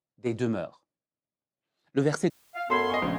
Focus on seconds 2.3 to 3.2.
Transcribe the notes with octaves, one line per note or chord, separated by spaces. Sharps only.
F5
F#2 B3 A4 B5 C6 G#6
D#5 G#5 C#6
A#1 C#3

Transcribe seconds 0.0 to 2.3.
des demeures. Le verset